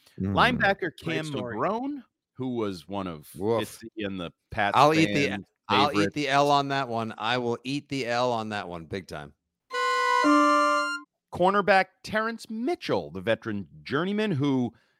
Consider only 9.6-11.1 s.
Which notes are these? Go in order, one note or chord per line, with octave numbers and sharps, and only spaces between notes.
B4 B5 C6
D4 D5 F6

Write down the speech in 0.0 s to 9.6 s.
Mm. linebacker Cam. McGrone, who was one of in the Pats. I'll eat the fans' I'll eat the L on that one. I will eat the L on that one big time.